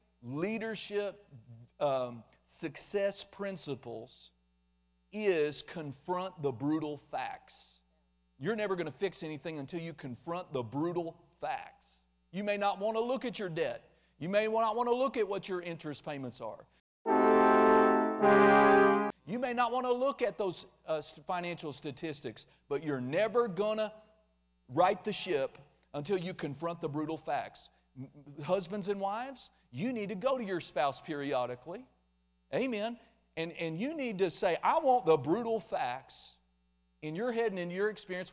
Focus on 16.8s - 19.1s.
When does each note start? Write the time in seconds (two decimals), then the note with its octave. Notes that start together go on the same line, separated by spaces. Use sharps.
17.07 A3 C4 D#4 F#4 G4 A4
18.21 C#3 G#3 G4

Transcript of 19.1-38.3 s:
You may not want to look at those uh, financial statistics, but you're never going to right the ship until you confront the brutal facts. Husbands and wives, you need to go to your spouse periodically. Amen. And, and you need to say, I want the brutal facts in your head and in your experience.